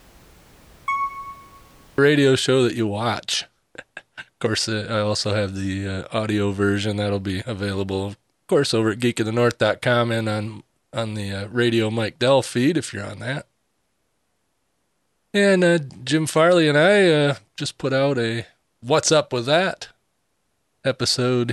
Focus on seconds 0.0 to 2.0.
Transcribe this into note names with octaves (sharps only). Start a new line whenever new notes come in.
C#6